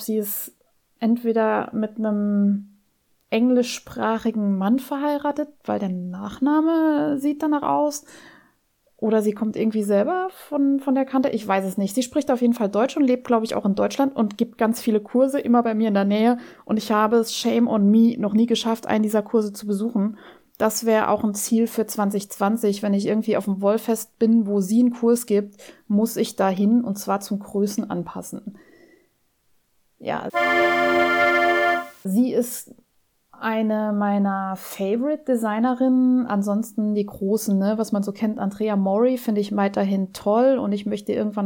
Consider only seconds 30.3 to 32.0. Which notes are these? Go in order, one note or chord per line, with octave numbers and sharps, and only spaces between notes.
F2 F4 D5 F5 C6